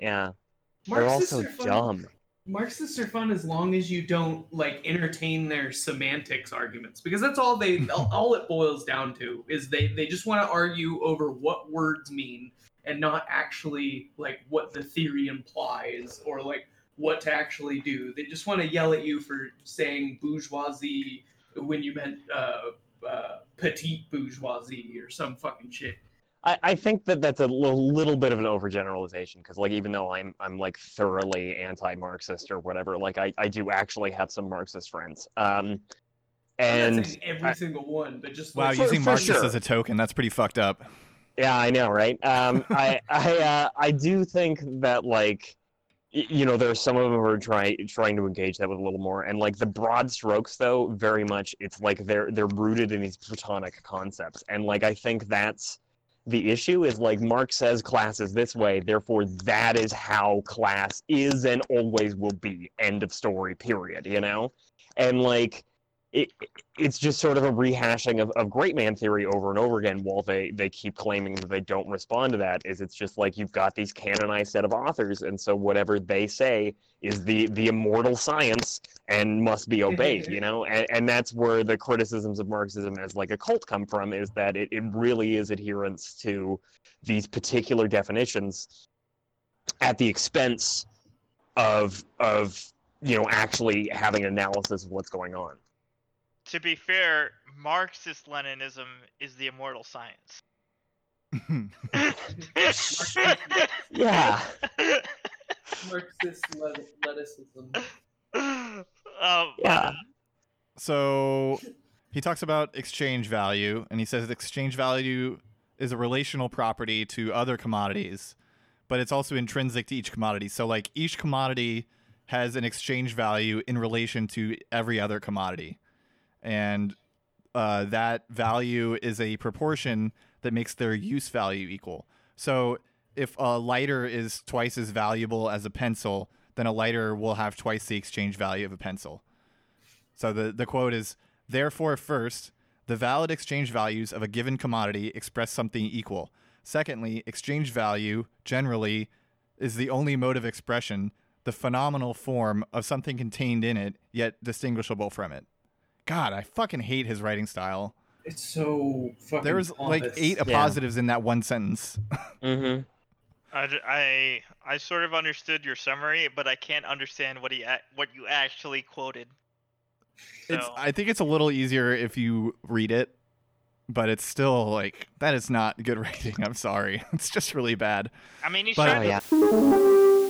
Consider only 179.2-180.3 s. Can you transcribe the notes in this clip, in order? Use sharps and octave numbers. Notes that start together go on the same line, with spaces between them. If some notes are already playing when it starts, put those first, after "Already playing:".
D#4
G#4
A3
C#4
G4